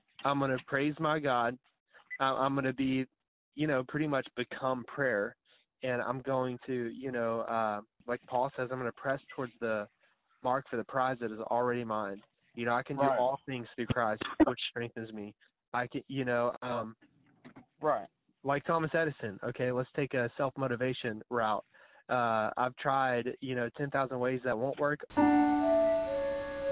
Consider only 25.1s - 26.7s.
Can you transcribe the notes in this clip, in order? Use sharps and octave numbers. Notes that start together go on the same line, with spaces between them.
D4 F#5 A#5
E5
C#5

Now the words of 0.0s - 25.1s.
I'm going to praise my God. I'm going to be, you know, pretty much become prayer. And I'm going to, you know, uh, like Paul says, I'm going to press towards the mark for the prize that is already mine. You know, I can do right. all things through Christ, which strengthens me. I can, you know, um, right. Like Thomas Edison. Okay, let's take a self motivation route uh I've tried, you know, 10,000 ways that won't work.